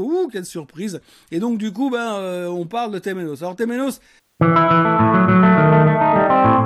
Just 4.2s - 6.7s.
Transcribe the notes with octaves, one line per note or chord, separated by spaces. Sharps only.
E3
E4
E3
A3
A2
F#3
F#3
A3
D#3
A3
A3
D#4
G3
C4
A2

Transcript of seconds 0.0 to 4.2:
Ouh, quelle surprise Et donc du coup, ben, euh, on parle de Temenos. Alors Temenos,